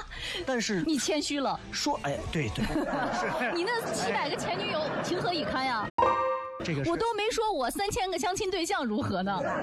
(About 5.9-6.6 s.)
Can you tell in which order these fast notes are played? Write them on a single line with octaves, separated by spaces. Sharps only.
A#5 C5 D6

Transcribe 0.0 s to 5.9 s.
但是你谦虚了。说，哎，对对，是。你那七百个前女友情何以堪呀？